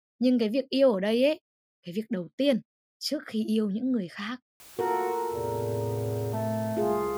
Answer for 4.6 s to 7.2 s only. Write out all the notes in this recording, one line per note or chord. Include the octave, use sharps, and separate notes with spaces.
F4 F#4 A4 A#4
E2 A2 C3
A3
C2 F4 G#4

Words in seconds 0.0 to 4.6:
Nhưng cái việc yêu ở đây ấy, cái việc đầu tiên trước khi yêu những người khác